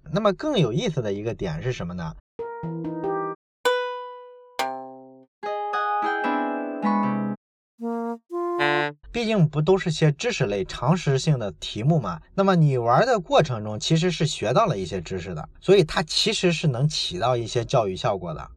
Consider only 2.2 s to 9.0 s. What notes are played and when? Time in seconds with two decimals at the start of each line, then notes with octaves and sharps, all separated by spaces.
2.39 A#4
2.63 E3
2.85 D#4
3.04 G4
3.65 B4
4.59 C3
5.43 G#4 D#5
5.73 D#5 F#5 G#5 D#6
6.02 E4 G#4 G5
6.24 B3 C4 D4 E4 E5
6.82 G#3 B3 B5 C#6
7.03 C3
7.80 A#3
8.31 F4
8.59 D3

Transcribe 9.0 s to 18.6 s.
毕竟不都是些知识类、常识性的题目嘛。那么你玩的过程中其实是学到了一些知识的，所以它其实是能起到一些教育效果的。